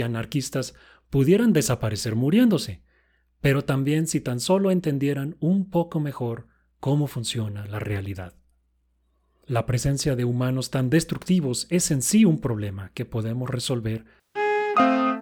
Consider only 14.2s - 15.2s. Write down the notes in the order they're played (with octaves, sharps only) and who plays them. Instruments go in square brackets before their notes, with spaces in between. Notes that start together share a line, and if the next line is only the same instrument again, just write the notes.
[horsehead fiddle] G#4
[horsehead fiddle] A3 [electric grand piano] C4 F5 D#6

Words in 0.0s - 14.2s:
y anarquistas pudieran desaparecer muriéndose, pero también si tan solo entendieran un poco mejor cómo funciona la realidad. La presencia de humanos tan destructivos es en sí un problema que podemos resolver